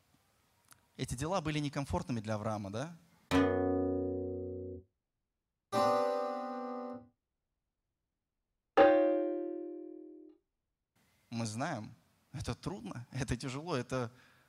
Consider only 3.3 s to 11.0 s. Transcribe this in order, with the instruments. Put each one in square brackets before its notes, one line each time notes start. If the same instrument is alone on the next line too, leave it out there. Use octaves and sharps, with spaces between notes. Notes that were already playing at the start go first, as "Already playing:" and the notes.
[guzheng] F#2 B3
[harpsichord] B3 C4 D4 G4
[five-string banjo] D#4 F4 G4 C#5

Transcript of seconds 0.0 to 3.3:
эти дела были некомфортными для Авраама, да?